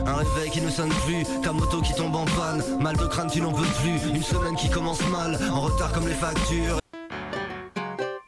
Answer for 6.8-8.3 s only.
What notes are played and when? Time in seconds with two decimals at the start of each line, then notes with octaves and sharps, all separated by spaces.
6.93 E4
7.10 G1 D2 F#3
7.33 G3 D5
7.50 F#4
7.76 C#2 F#3 G#3 C6 D7
7.99 G4 C5 D5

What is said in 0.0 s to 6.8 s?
Un réveil qui ne sonne plus, ta moto qui tombe en panne. Mal de crâne, tu n'en veux plus. Une semaine qui commence mal, en retard comme les factures.